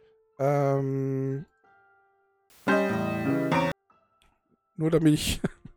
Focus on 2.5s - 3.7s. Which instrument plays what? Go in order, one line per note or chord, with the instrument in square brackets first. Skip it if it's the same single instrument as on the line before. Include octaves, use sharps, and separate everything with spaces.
[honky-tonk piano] G3 D#5 [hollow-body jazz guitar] C#4 [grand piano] C6 G6
[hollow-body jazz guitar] E2 A2
[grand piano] C#3 E3
[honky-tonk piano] E2 A#5 D7 [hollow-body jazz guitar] C4 C#5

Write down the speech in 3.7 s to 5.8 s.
nur damit ich